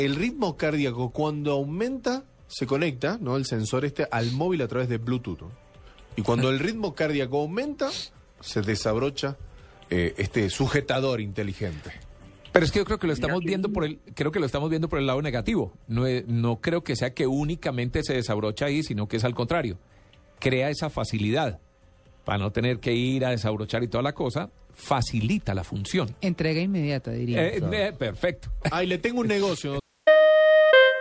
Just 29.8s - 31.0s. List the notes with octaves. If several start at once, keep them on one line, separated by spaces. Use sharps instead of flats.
D#5
C5